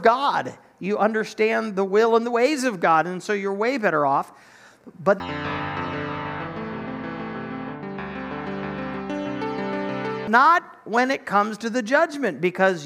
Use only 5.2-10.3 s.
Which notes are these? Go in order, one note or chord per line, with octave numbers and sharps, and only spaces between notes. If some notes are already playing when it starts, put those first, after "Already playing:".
Already playing: F2
D3
G1
G1
F2
D3
G1
G1
E3
A3
C3
C4
E3
A3
C3
C4
D3
G3
D2
C4
D3
G3
D2
C4
G3
D4
C3
A4
G3
D4
C3
A4